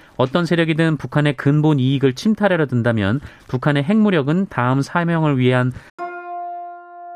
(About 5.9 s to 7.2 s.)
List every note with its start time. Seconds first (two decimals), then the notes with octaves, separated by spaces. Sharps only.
5.99 F4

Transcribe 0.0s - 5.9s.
어떤 세력이든 북한의 근본 이익을 침탈하려 든다면 북한의 핵무력은 다음 사명을 위한